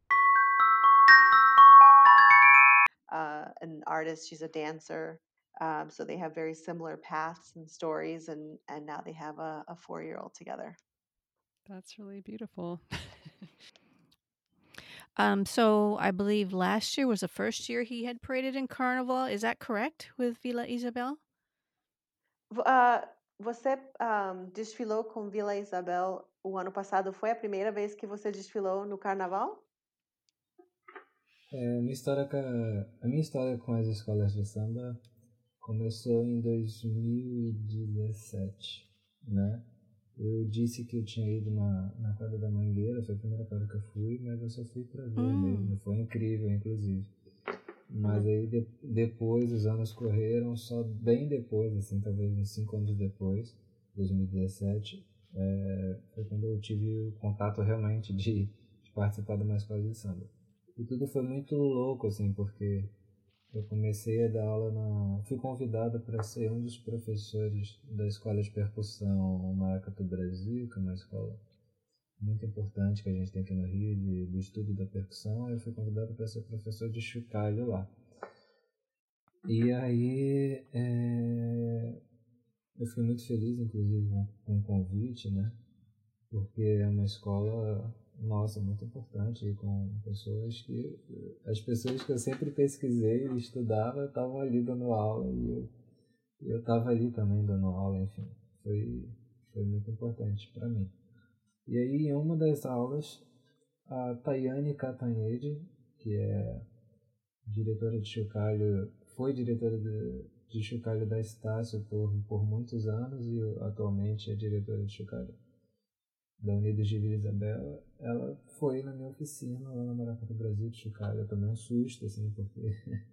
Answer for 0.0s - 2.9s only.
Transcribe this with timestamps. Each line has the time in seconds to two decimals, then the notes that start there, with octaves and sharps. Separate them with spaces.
0.11 C#6 B6
0.36 G6
0.60 E6
0.84 C#6
1.08 G6 A#6
1.32 E6
1.58 C#6
1.81 G#5
2.05 B5 A6
2.18 G#6
2.31 G6 C#7
2.42 D7
2.54 E6 D#7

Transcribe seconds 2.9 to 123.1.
uh, an artist. She's a dancer. Um, so they have very similar paths and stories, and and now they have a, a four year old together. That's really beautiful. Um, so I believe last year was the first year he had paraded in Carnival. Is that correct with Vila Isabel? Ah, você um, desfilou com Vila Isabel o ano passado? Foi a primeira vez que você desfilou no carnaval? É, minha história com a, a minha história com as escolas de samba começou em 2017, né? Eu disse que eu tinha ido na, na quadra da Mangueira, foi a primeira quadra que eu fui, mas eu só fui pra ver Hum. mesmo, foi incrível, inclusive. Mas aí de- depois os anos correram, só bem depois, assim, talvez uns 5 anos depois, 2017, é, foi quando eu tive o contato realmente de, de participar de uma escola de samba. E tudo foi muito louco, assim, porque eu comecei a dar aula na. Fui convidado para ser um dos professores da Escola de Percussão Maracatu Brasil, que é uma escola muito importante que a gente tem aqui no Rio, de, do estudo da percussão. Eu fui convidado para ser professor de chocalho lá. E aí. é, eu fiquei muito feliz, inclusive, com, o convite, né? Porque é uma escola nossa, muito importante, com pessoas que. As pessoas que eu sempre pesquisei e estudava estavam ali dando aula e eu eu estava ali também dando aula, enfim. Foi, foi muito importante para mim. E aí, em uma das aulas, a Tayane Catanhede, que é diretora de chocalho, foi diretora de, de chocalho da Estácio por, por muitos anos e atualmente é diretora de chocalho da Unidos de Vila Isabel, ela foi na minha oficina lá na Maracatu Brasil de chocalho. Eu tomei um susto, assim, porque